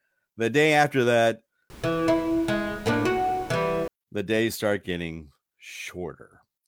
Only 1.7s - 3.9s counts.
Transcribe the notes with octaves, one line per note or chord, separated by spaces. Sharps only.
E3
E4
G#3
A2 A#3 D4
F#4
E3 G3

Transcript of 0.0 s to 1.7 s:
the day after that,